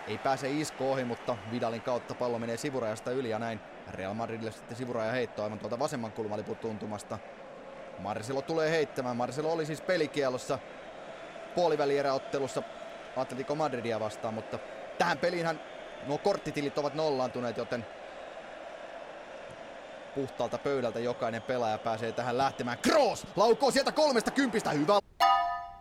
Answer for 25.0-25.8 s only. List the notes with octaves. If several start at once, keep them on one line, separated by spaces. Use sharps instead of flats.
F5 G5 B5 D#6 A6